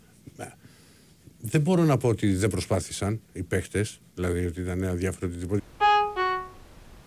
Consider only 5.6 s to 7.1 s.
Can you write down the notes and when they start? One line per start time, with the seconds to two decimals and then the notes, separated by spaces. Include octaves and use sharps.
5.81 G#4
6.17 F#4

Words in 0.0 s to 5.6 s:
Ε, δεν μπορώ να πω ότι δεν προσπάθησαν οι παίχτες, δηλαδή ότι ήταν αδιάφορο οτιδήποτε.